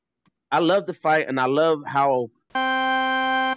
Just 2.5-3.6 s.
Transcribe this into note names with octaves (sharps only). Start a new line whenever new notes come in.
C4 G5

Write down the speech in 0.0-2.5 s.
I love the fight and I love how